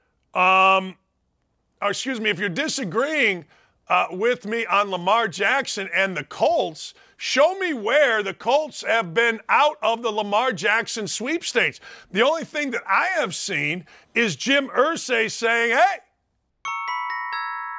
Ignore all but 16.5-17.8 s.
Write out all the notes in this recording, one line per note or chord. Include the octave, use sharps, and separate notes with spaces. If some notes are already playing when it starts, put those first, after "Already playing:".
A#5 C#6 E6 C#7
B5 B6
A#6
A#5 E6 G#6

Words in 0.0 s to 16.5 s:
um, excuse me, if you're disagreeing uh, with me on Lamar Jackson and the Colts, show me where the Colts have been out of the Lamar Jackson sweepstakes. The only thing that I have seen is Jim Irsay saying, hey,